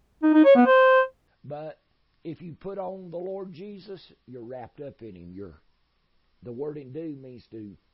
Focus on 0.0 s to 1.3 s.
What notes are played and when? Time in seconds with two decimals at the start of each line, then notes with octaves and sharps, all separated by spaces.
0.23 D#4
0.34 D#4
0.45 C#5
0.56 B3
0.66 C5